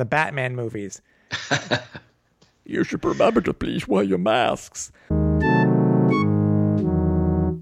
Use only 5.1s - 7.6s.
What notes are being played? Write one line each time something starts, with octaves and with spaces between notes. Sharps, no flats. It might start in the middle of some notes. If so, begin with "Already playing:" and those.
Already playing: D#2 D#3 G#3
C3 D#3 F#3 A3 A5
G#2 D#3 G#3 C#6
E2 D#3 F#3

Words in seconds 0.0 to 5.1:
the Batman movies. you should remember to please wear your masks.